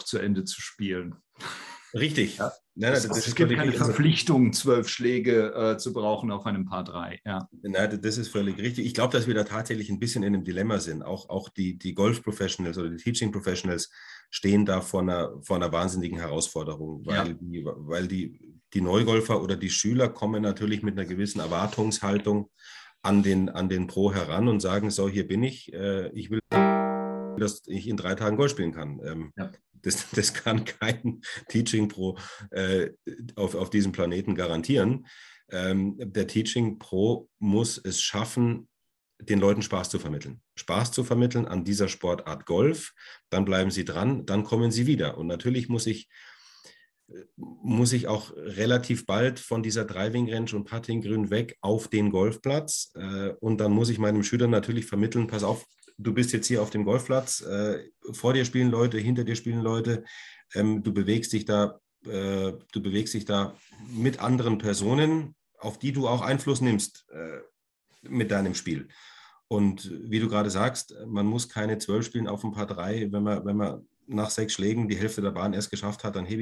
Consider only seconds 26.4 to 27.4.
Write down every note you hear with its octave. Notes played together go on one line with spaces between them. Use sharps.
G3 E4 A#4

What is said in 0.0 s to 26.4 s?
zu Ende zu spielen. Richtig. Ja. Nein, nein, es gibt keine Verpflichtung, zwölf Schläge äh, zu brauchen auf einem Paar drei. Ja. Nein, das ist völlig richtig. Ich glaube, dass wir da tatsächlich ein bisschen in einem Dilemma sind. Auch, auch die, die Golf-Professionals oder die Teaching-Professionals stehen da vor einer, vor einer wahnsinnigen Herausforderung, weil, ja. die, weil die, die Neugolfer oder die Schüler kommen natürlich mit einer gewissen Erwartungshaltung an den, an den Pro heran und sagen, so, hier bin ich, äh, ich will,